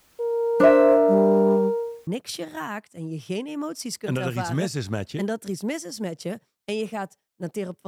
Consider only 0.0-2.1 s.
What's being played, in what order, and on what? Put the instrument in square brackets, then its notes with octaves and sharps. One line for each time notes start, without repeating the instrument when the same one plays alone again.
[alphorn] A#4
[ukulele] D4 E5 [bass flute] C5
[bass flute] G3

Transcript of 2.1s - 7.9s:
niks je raakt en je geen emoties kunt en dat er iets ervaren, mis is met je. en dat er iets mis is met je. En je gaat naar